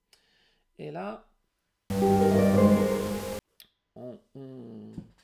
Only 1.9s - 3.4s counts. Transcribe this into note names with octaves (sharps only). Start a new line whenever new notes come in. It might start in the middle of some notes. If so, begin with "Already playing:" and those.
Already playing: G2
G4
D#3
A#4
G2 D#5
D5
D5
G#3 C5
A#4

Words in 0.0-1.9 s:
Et là,